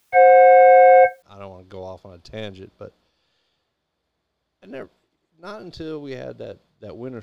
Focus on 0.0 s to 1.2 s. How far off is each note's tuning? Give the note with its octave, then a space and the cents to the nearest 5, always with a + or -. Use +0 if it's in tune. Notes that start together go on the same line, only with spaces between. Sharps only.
C5 +10 F#5 -25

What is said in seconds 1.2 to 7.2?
I don't want to go off on a tangent, but I never, not until we had that, that winter